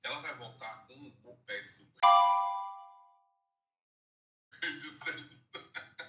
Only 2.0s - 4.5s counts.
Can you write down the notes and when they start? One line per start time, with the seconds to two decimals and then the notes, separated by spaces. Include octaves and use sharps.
2.03 F5 G5 B5 D6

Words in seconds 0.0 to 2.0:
Ela vai voltar com um péssimo.